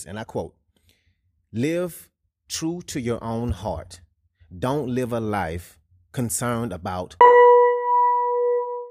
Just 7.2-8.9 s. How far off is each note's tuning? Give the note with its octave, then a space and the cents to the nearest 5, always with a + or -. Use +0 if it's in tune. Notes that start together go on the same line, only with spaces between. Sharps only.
B4 -30 B5 -20